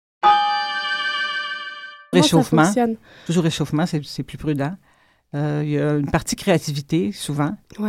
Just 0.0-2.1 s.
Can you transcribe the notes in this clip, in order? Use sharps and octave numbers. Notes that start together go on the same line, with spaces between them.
D5 G#5 D#6 G6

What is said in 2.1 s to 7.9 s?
réchauffement. Toujours réchauffement, c'est plus prudent. Euh, il y a une partie créativité, souvent.